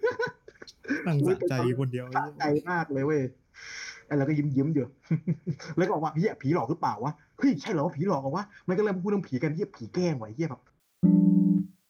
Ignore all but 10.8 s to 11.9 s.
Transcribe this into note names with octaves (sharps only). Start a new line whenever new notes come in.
F3 G3 D4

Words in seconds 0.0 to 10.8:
นั่งสะใจคนเดียวสะใจมากเลยเว้ยไอ้เราก็ยิ้มยิ้มๆอยู่แล้วก็บอกว่าเฮียผีหลอกหรือเปล่าวะ เฮ้ยใช่เหรอผีหลอกเหรอวะ มันก็เริ่มพูดเรื่องผีกันเฮียผีแกล้งไว้เฮียแบบ